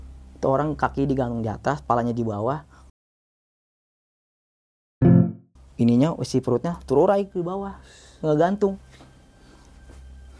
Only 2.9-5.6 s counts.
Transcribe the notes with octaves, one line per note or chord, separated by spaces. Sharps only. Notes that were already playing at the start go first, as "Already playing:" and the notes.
A2 C3 F3